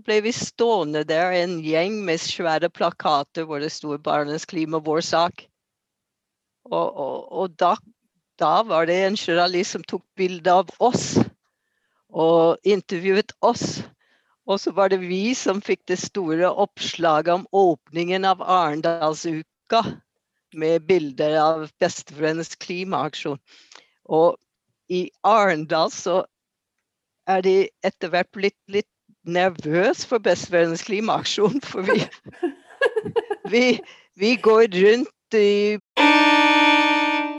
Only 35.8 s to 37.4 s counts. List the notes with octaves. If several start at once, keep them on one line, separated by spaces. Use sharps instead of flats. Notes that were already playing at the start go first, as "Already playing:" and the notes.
D4 D#4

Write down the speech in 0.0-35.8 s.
ble vi stående der, en gjeng med svære plakater hvor det sto 'Barnas klima, vår sak'. Og, og, og da, da, var det en journalist som tok bilde av oss og intervjuet oss. Og så var det vi som fikk det store oppslaget om åpningen av Arendalsuka med bilder av besteforeldrenes klimaaksjon. Og i Arendal så er de etter hvert blitt litt nervøs for Besteforeldrenes klimaaksjon. For vi, vi, vi, går rundt i